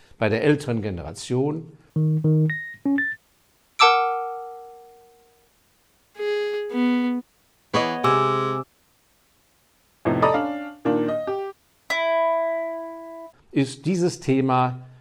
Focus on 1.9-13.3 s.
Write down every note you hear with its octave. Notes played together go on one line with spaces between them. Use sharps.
D#3
D#3
A#6
C#4
A6
A#4 F#5 A5 D6 E6 D7
G#4
B3
E3 B3 C#5 D#5
C3 G#3 G#5 D6 E6
F2 A2 C3 B3 D#4
A4 D5 D#5 A#5 B5 D#6
C#4 D4 F5
A#2 D#3 A#3 D4
D#5
G4
E4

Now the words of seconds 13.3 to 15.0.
ist dieses Thema